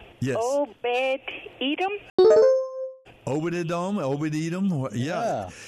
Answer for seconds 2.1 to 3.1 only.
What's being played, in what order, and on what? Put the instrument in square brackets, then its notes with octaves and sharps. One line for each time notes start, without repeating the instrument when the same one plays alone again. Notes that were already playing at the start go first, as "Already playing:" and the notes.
[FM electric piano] F#4
A4
D#5
A4
C5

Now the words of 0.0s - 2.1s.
Yes. Obed Edom.